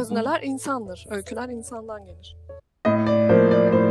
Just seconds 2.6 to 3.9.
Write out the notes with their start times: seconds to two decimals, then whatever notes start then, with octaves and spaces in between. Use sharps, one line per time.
2.85 A2 D#5
3.06 D5
3.29 F3 A#3 C5
3.51 D5
3.67 D5
3.72 A2 C5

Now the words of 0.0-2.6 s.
özneler insandır. Öyküler insandan gelir.